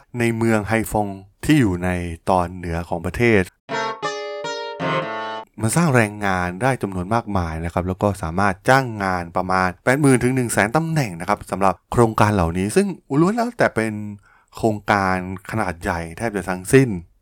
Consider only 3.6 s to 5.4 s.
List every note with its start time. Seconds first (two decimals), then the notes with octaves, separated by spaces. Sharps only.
3.69 C3 A3 A#4
4.03 G#4 D5
4.44 A#4
4.80 F2 C3 D#3
5.02 A2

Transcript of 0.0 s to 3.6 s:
ในเมืองไฮฟงที่อยู่ในตอนเหนือของประเทศ